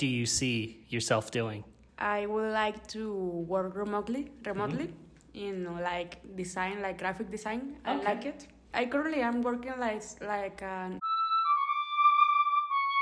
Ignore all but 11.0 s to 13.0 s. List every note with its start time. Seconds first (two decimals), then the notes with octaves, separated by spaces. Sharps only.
11.02 E6
11.44 D6
11.55 C#6
11.67 D6
12.70 C#6